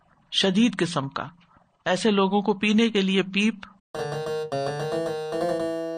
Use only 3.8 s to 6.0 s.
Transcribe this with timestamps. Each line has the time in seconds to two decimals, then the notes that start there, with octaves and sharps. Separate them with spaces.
3.95 D#3
3.99 D3
4.12 D#3
4.27 D#3
4.52 C#3
4.67 D3
4.80 D#3
4.92 E3
5.06 D#3
5.32 E3
5.41 F3
5.49 E3
5.60 E3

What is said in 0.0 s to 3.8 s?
شدید قسم کا۔ ایسے لوگوں کو پینے کے لیے پیپ،